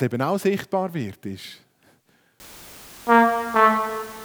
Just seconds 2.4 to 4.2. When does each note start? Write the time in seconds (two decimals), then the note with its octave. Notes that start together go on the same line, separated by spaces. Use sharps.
3.09 A#3
3.55 A3